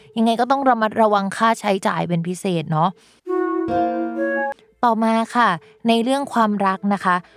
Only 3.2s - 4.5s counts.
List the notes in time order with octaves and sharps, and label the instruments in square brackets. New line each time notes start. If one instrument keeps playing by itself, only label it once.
[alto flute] E4 [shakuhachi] F#4
[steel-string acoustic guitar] A#3 F4 [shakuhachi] C5
[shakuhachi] C#5
[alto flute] G#5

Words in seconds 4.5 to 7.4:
ต่อมาค่ะในเรื่องความรักนะคะ